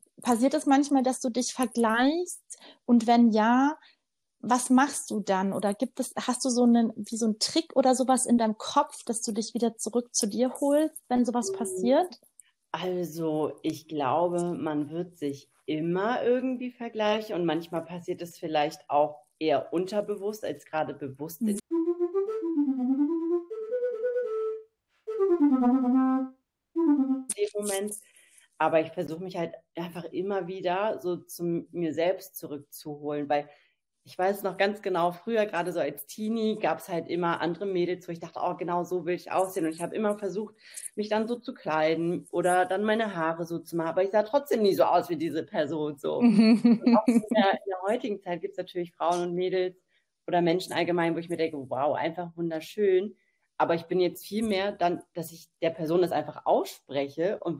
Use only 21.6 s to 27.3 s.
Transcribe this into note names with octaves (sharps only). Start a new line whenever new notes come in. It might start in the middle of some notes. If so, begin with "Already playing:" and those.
E4
F4
F4
G4
A4
E4
D4
C4
B3
C4
D4
E4
E4
F4
A4
A4
B4
B4
A4
B4
B4
A4
A4
G4
F4
D4
C4
B3
C4
B3
C4
E4
D4
C4
C4